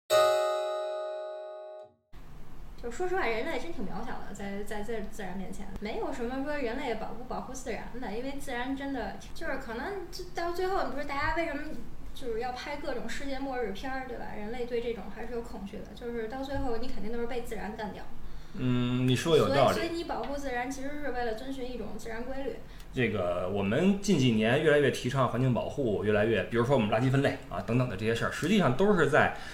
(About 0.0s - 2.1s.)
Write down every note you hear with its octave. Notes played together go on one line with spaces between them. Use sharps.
F#4 G#4 C#5 D#5 E5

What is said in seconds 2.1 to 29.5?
就说实话，人类真挺渺小的，在在在自然面前，没有什么说人类保不保护自然的，因为自然真的就是可能就到最后，不是大家为什么？就是要拍各种世界末日片儿，对吧？人类对这种还是有恐惧的，就是到最后你肯定都是被自然干掉。嗯，你说有道理。所以，所以你保护自然其实是为了遵循一种自然规律。这个我们近几年越来越提倡环境保护，越来越，比如说我们垃圾分类啊等等的这些事儿，实际上都是在